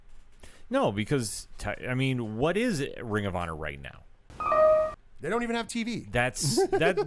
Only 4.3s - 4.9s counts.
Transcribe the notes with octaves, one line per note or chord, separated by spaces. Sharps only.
D#6
D6
D#5